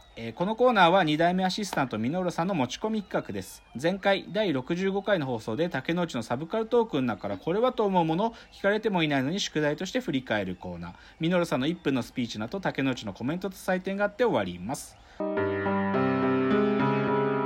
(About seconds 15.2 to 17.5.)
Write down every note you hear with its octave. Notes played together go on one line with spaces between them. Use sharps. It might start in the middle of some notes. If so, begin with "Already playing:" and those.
Already playing: G3 D#4
G2
G3
C3
C3
G#3
C#3
C#3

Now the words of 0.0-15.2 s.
えーこのコーナーは2代目アシスタントミノールさんの持ち込み企画です。前回第65回の放送で竹之内のサブカルトークの中からこれはと思うものを聞かれてもいないのに宿題として振り返るコーナー。ミノールさんの1分のスピーチの後竹之内のコメントと採点があって終わります。